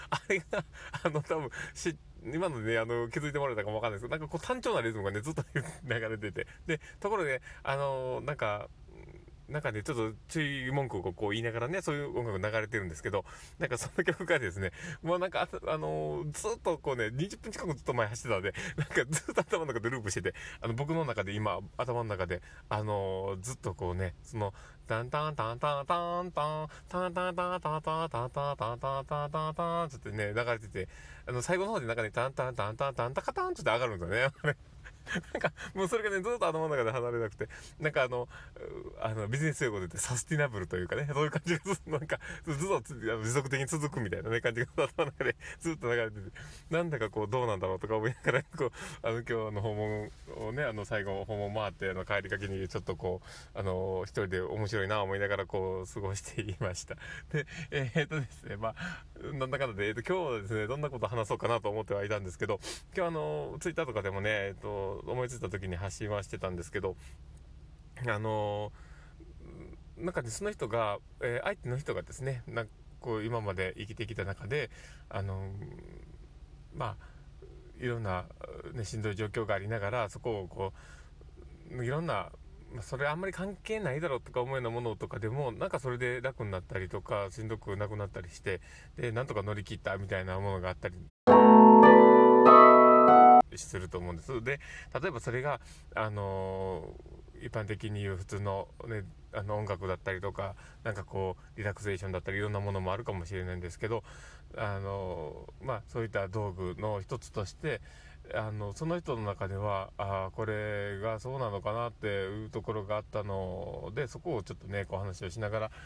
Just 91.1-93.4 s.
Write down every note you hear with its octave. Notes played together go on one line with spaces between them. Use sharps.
B2 A3 A#5
B4 D5
D#5 E5 B5 C#6
F#5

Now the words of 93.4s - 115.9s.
すると思うんです。で、例えばそれが、あのー、一般的に言う普通のね、あの音楽だったりとか、なんかこう、リラクゼーションだったりいろんなものもあるかもしれないんですけど、あの、まあ、そういった道具の一つとして、あのその人の中ではあこれがそうなのかなっていうところがあったのでそこをちょっとねこう話をしながら